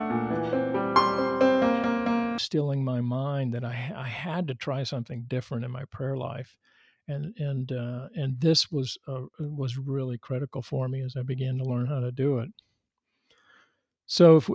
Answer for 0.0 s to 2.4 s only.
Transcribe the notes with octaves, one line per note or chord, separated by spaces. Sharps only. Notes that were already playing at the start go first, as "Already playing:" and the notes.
Already playing: A3 D4 F#5
A#2
E3
C4
G3
G3 C6
C4
C4
A#3
A#3
A#3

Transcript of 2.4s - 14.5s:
stilling my mind that I, I had to try something different in my prayer life, and and uh, and this was uh, was really critical for me as I began to learn how to do it. So if